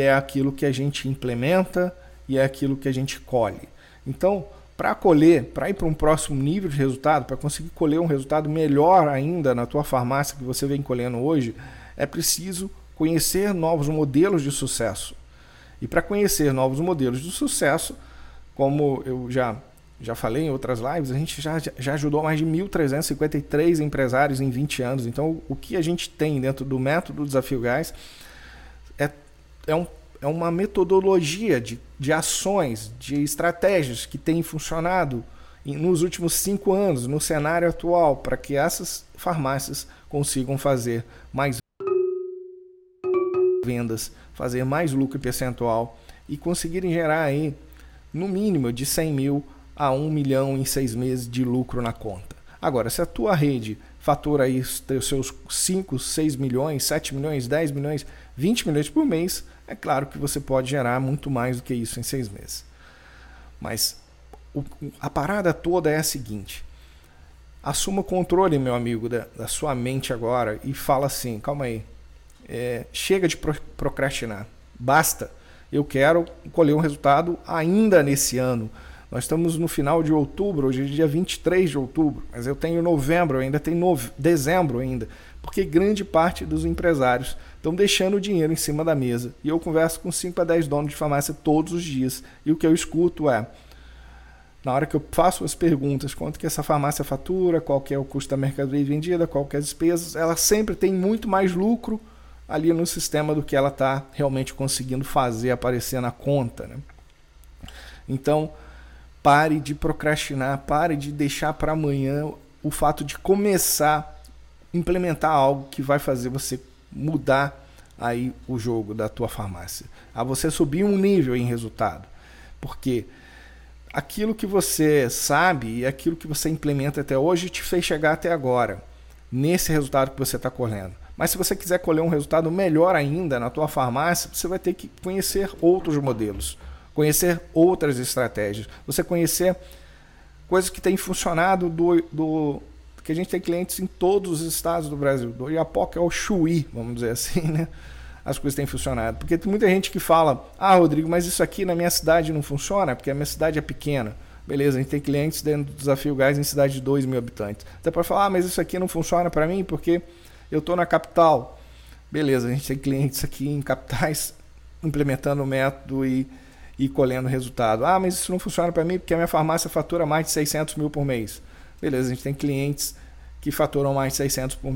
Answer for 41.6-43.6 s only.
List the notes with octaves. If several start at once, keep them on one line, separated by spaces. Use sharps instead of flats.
G4
F#4
F#4
F4
F#4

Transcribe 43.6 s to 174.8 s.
vendas, fazer mais lucro percentual e conseguirem gerar aí, no mínimo, de 100 mil a 1 milhão em seis meses de lucro na conta. Agora, se a tua rede fatura aí os seus 5, 6 milhões, 7 milhões, 10 milhões, 20 milhões por mês, é claro que você pode gerar muito mais do que isso em seis meses. Mas a parada toda é a seguinte: assuma o controle, meu amigo, da, da sua mente agora e fala assim: calma aí, é, chega de procrastinar, basta. Eu quero colher um resultado ainda nesse ano. Nós estamos no final de outubro, hoje é dia 23 de outubro, mas eu tenho novembro, ainda tenho nove... dezembro ainda, porque grande parte dos empresários estão deixando o dinheiro em cima da mesa. E eu converso com 5 a 10 donos de farmácia todos os dias, e o que eu escuto é, na hora que eu faço as perguntas, quanto que essa farmácia fatura, qual que é o custo da mercadoria vendida, qual que é as despesas, ela sempre tem muito mais lucro ali no sistema do que ela está realmente conseguindo fazer aparecer na conta. Né? Então, Pare de procrastinar, pare de deixar para amanhã o fato de começar a implementar algo que vai fazer você mudar aí o jogo da tua farmácia. A você subir um nível em resultado. Porque aquilo que você sabe e aquilo que você implementa até hoje te fez chegar até agora, nesse resultado que você está colhendo. Mas se você quiser colher um resultado melhor ainda na tua farmácia, você vai ter que conhecer outros modelos conhecer outras estratégias, você conhecer coisas que têm funcionado do, do que a gente tem clientes em todos os estados do Brasil. Do Iapoca ao Chuí, vamos dizer assim, né? As coisas têm funcionado. Porque tem muita gente que fala: "Ah, Rodrigo, mas isso aqui na minha cidade não funciona, porque a minha cidade é pequena". Beleza, a gente tem clientes dentro do Desafio Gás em cidade de 2 mil habitantes. Até para falar, ah, mas isso aqui não funciona para mim porque eu estou na capital. Beleza, a gente tem clientes aqui em capitais implementando o método e e colhendo resultado. Ah, mas isso não funciona para mim porque a minha farmácia fatura mais de 600 mil por mês. Beleza, a gente tem clientes que faturam mais de 600